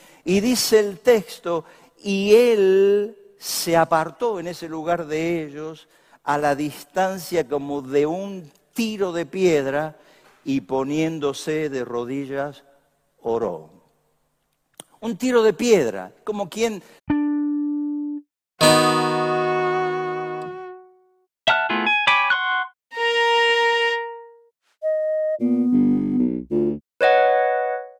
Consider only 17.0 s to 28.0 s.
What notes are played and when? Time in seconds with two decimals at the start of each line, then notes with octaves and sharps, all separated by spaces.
17.10 D4
18.61 D#3 B3 D#4 F#4
21.48 E5 F#5 A5 F6 F#6
21.70 A3 B3 E4 F4 G#4
21.86 G#5
22.07 C#5 G5 G#5 B5 D6
22.30 F#5 C6 C#6 F#6
22.96 A#4 A#5
24.83 D#5
25.40 A#2 B3
25.72 G1
26.18 B1
26.51 D2 F4
27.01 B4 C#5 D#5 F#5